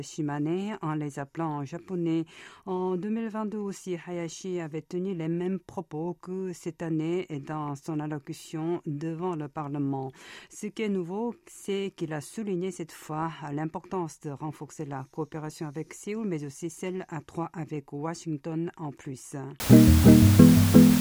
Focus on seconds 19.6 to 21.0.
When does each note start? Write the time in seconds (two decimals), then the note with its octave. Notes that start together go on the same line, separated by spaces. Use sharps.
19.70 B2 G3 A#3 D#4
19.87 E2
20.04 B2 G3 A#3 D#4
20.22 G2
20.39 E3 G#3 B3
20.56 G2
20.74 E3 G#3 B3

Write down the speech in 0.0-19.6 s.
Shimane en les appelant en japonais. En 2022 aussi, Hayashi avait tenu les mêmes propos que cette année et son allocution devant le Parlement. Ce qui est nouveau, c'est qu'il a souligné cette fois l'importance de renforcer la coopération avec Séoul, mais aussi celle à trois avec Washington en plus.